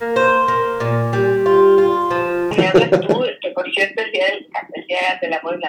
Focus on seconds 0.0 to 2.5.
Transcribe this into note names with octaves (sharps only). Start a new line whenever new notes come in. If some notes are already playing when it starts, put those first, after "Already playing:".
Already playing: A#3 A#4
C5
A#3
A#2
G3
F4
F4
F3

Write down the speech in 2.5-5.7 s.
Me hablas tú, que por cierto, el día, del, el día del amor y la